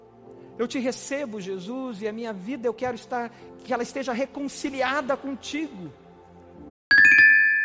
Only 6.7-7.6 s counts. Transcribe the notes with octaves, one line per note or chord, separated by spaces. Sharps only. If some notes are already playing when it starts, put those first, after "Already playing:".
G#6
A6
D#7
D7
A6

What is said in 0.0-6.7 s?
Eu te recebo, Jesus, e a minha vida eu quero estar, que ela esteja reconciliada contigo.